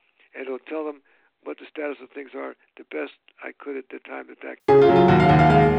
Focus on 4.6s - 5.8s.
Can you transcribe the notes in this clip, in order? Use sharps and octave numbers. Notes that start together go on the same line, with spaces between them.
C#3 G#4
F4
F#3
F4
D#2 F#4
F5
D#2 F#5
F5
G#3 F5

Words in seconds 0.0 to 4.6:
and it'll tell them what the status of things are the best I could at the time that that